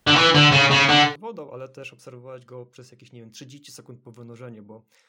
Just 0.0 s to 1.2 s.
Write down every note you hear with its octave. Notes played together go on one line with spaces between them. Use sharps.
D3
E3
D3
C#3
C#3
D3